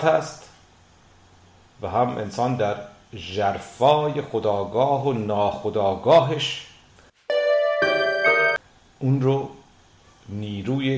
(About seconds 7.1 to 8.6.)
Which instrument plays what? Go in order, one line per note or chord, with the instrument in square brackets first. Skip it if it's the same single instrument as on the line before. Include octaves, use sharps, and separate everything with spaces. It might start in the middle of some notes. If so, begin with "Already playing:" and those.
[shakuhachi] B4 [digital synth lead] D5
[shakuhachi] E5
[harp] G4 D5 [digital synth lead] G6
[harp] A#4 D#6 C#7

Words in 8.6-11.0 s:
اون رو نیروی